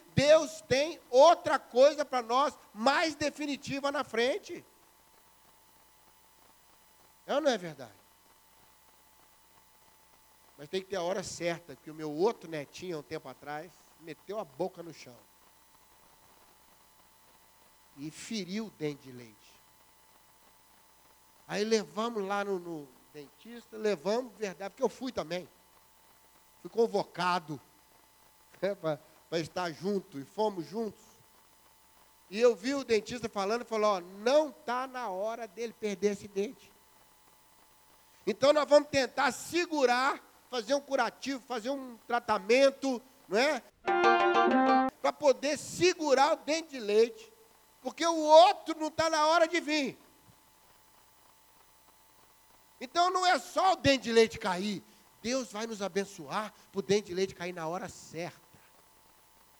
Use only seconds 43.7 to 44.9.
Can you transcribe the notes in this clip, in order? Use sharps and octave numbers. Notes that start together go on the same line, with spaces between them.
G3 F4
A#3 G4
G3
A#3 G4
G3 C4
A#3 G4